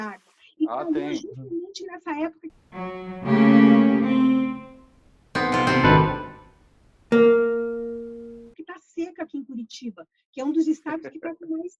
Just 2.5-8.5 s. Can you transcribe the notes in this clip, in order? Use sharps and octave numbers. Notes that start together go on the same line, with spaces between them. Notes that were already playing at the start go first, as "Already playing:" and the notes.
F#3
C#3 A3 A#3 C#4 G4
C4
B1 B3 C4
C3 F4
B1 C3 C4
G#1 D2 D#3 A4 B4
A#3